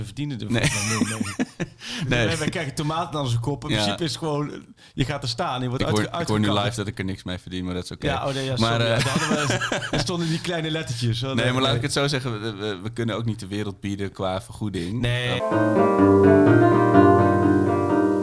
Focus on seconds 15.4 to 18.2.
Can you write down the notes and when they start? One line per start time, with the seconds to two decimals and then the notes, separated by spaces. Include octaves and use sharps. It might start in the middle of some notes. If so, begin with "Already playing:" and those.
Already playing: A3 C4
15.51 A2 D#4
15.76 G3 A#3
15.99 G2
16.23 D3 A3
16.46 A#2 D#4
16.61 F4
16.71 G3 A#3 D#4
16.94 G2 D4 F4
17.18 D#3 G3 D#4
17.42 D3 D#4
17.66 G3 A#3
17.89 G2 D#4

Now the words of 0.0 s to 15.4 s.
We verdienen er nee. mee. Nee. Wij, wij krijgen tomaten aan onze kop. In Ja. principe is gewoon... Je gaat er staan je wordt Ik hoor, ik hoor nu live dat ik er niks mee verdien, maar dat is oké. Ja, oh nee, ja, sorry. eh, we, er stonden die kleine lettertjes. Oh, Nee, maar laat ik het zo zeggen. We, we, we kunnen ook niet de wereld bieden qua vergoeding. Nee.